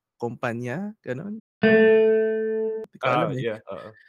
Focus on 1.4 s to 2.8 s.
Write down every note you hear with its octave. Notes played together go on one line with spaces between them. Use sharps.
A3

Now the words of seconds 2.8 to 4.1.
Hindi ko alam eh. yeah. Oo.